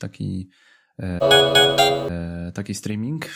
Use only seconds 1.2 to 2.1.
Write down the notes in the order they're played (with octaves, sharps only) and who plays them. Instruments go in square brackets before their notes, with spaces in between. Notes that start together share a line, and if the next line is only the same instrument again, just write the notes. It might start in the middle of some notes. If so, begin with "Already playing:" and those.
Already playing: [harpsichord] E2 C#3 E3
F#5 G#5
F#5 G#5
F5 G5